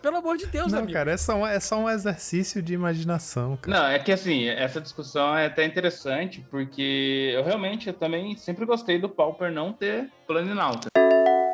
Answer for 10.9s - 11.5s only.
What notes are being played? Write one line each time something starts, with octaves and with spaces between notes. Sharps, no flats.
C#4 F#4 A4 E5
E5
F#5